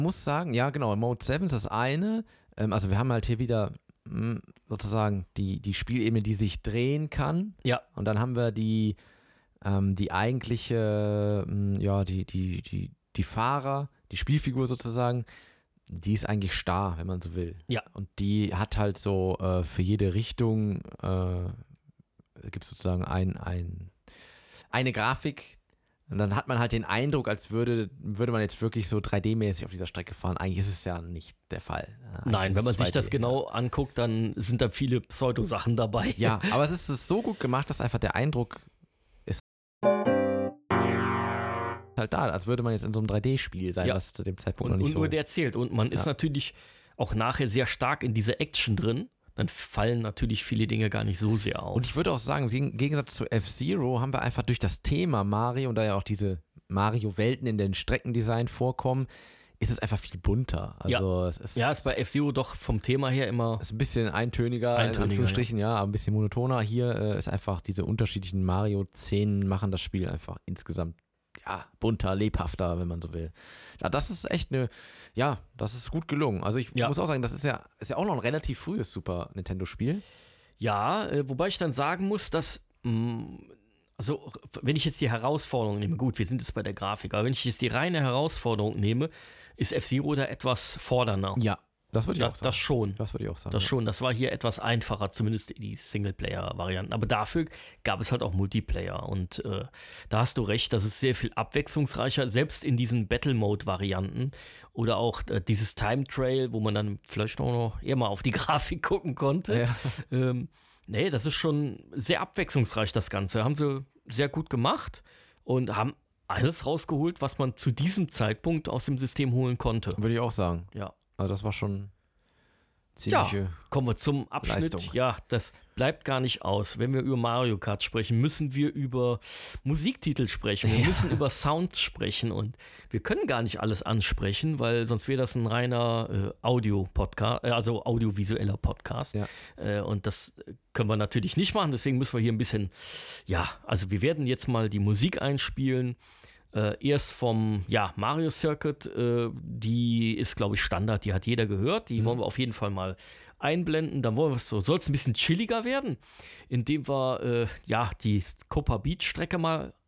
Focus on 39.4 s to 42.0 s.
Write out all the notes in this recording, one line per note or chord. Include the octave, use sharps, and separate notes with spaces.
G#3 F#4 D5
G2 C4 G4
F#2 A#2 G4